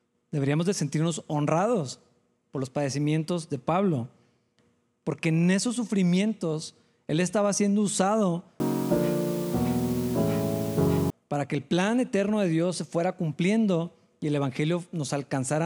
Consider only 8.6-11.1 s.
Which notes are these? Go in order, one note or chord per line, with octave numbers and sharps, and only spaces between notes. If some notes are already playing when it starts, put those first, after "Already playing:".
Already playing: C#3 F#3 A#3 D#4
D3 F3 A#3 D4
E2 B2 F#3 A#3
A2 E3 G#3 C#4 E4
F#2 C#3 E3 G#3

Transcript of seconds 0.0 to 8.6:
deberíamos de sentirnos honrados por los padecimientos de Pablo, porque en esos sufrimientos él estaba siendo usado